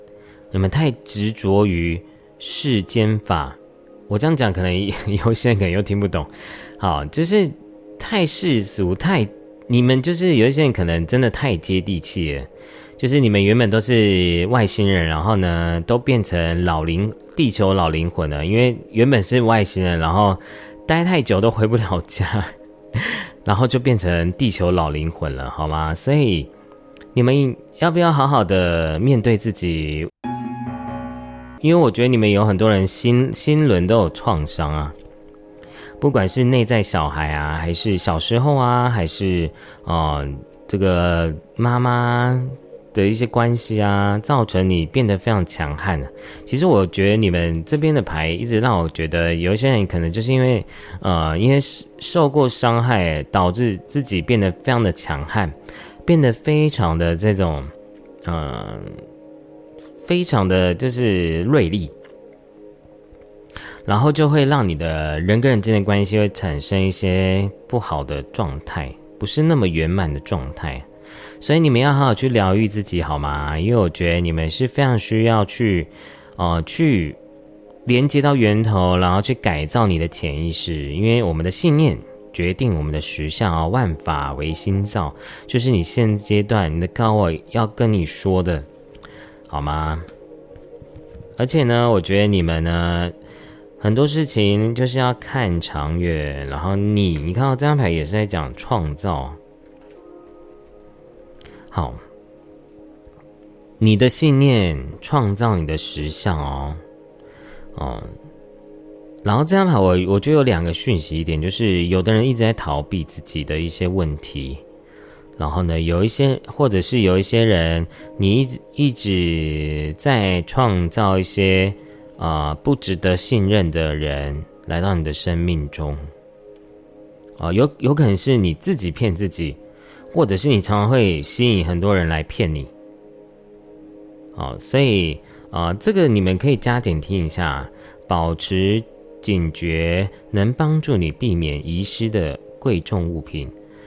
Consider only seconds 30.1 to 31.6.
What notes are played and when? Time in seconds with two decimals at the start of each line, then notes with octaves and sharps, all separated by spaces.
30.24 B2 G#5
30.45 B2
30.66 B1
30.88 B1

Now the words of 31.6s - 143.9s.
因为我觉得你们有很多人心心轮都有创伤啊，不管是内在小孩啊，还是小时候啊，还是啊这个妈妈。的一些关系啊，造成你变得非常强悍。其实我觉得你们这边的牌一直让我觉得，有一些人可能就是因为，呃，因为受过伤害，导致自己变得非常的强悍，变得非常的这种，嗯，非常的就是锐利，然后就会让你的人跟人之间的关系会产生一些不好的状态，不是那么圆满的状态。所以你们要好好去疗愈自己，好吗？因为我觉得你们是非常需要去，呃，去连接到源头，然后去改造你的潜意识。因为我们的信念决定我们的实相啊，万法唯心造，就是你现阶段你的高我要跟你说的，好吗？而且呢，我觉得你们呢，很多事情就是要看长远。然后你，你看到这张牌也是在讲创造。好，你的信念创造你的实相哦，哦，然后这样牌我我觉得有两个讯息，一点就是有的人一直在逃避自己的一些问题，然后呢，有一些或者是有一些人，你一直一直在创造一些啊不值得信任的人来到你的生命中，啊，有有可能是你自己骗自己。或者是你常常会吸引很多人来骗你，哦，所以啊，这个你们可以加减听一下，保持警觉，能帮助你避免遗失的贵重物品，